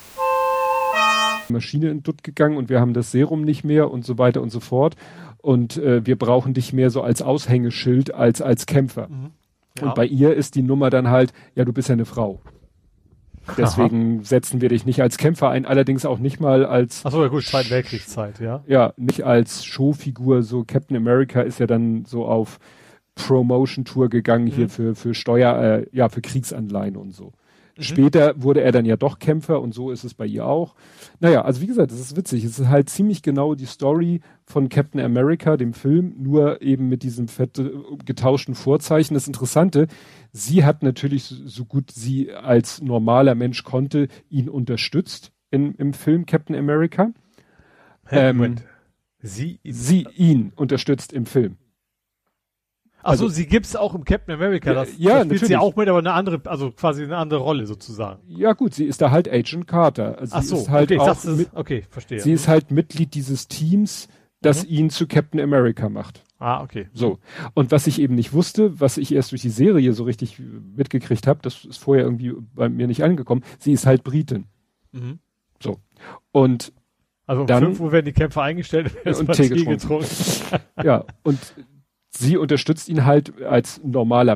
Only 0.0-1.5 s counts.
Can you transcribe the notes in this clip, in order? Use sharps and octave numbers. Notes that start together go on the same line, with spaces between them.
C5 A5
A3 D#5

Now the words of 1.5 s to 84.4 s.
Maschine in Dutt gegangen und wir haben das Serum nicht mehr und so weiter und so fort und äh, wir brauchen dich mehr so als Aushängeschild als als Kämpfer. Mhm. Ja. Und bei ihr ist die Nummer dann halt, ja, du bist ja eine Frau. Deswegen Aha. setzen wir dich nicht als Kämpfer ein, allerdings auch nicht mal als. Achso, ja gut, Zweite Weltkriegszeit, ja. Ja, nicht als Showfigur, so Captain America ist ja dann so auf Promotion Tour gegangen mhm. hier für, für Steuer, äh, ja, für Kriegsanleihen und so. Mhm. Später wurde er dann ja doch Kämpfer und so ist es bei ihr auch. Naja, also wie gesagt, das ist witzig. Es ist halt ziemlich genau die Story von Captain America, dem Film, nur eben mit diesem fette, getauschten Vorzeichen. Das Interessante, sie hat natürlich so gut sie als normaler Mensch konnte, ihn unterstützt in, im Film Captain America. Ähm, sie, sie ihn unterstützt im Film. Also, also sie gibt's auch im Captain America. Das, ja, das spielt sie auch mit, aber eine andere, also quasi eine andere Rolle sozusagen. Ja gut, sie ist da halt Agent Carter. Also Ach so, ist halt okay, auch dachte, mit, okay, verstehe. Sie ist halt Mitglied dieses Teams, das mhm. ihn zu Captain America macht. Ah, okay. So. Und was ich eben nicht wusste, was ich erst durch die Serie so richtig mitgekriegt habe, das ist vorher irgendwie bei mir nicht angekommen, sie ist halt Britin. Mhm. So. Und also um dann, 5 Uhr werden die Kämpfer eingestellt und Tee getrunken. getrunken. ja, und sie unterstützt ihn halt als normaler